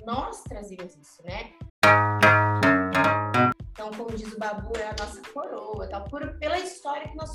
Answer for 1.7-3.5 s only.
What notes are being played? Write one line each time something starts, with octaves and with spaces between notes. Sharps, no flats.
G#2
G#2
F#2
F#2
G#2
B2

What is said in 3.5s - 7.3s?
Então, como diz o Babu, é a nossa coroa, tal, por, pela história que nós